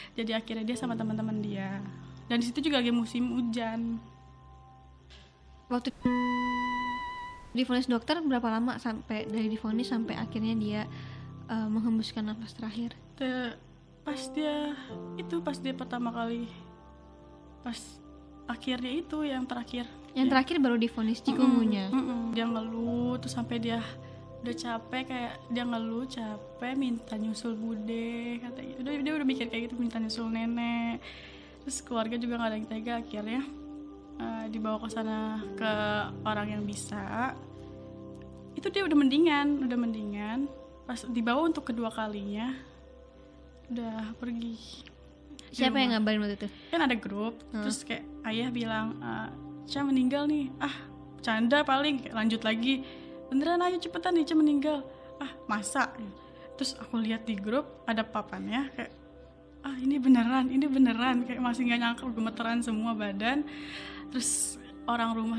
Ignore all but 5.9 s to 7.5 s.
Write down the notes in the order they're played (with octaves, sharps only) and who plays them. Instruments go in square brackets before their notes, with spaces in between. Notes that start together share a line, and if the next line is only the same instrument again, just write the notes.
[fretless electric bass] B3 [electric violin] B5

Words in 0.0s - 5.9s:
jadi akhirnya dia sama teman-teman dia. Dan di situ juga lagi musim hujan. Waktu